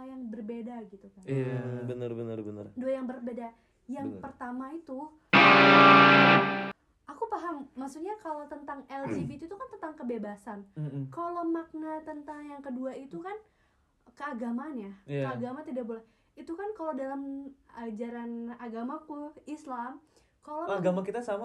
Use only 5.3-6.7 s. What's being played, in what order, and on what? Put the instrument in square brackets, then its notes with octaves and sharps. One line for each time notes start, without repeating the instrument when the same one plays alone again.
[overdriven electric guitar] C#3 G3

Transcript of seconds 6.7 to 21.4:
aku paham maksudnya kalau tentang LGBT itu kan tentang kebebasan kalau makna tentang yang kedua itu kan keagamaan ya Iya. keagama tidak boleh itu kan kalau dalam ajaran agamaku Islam kalau Oh, agama kita sama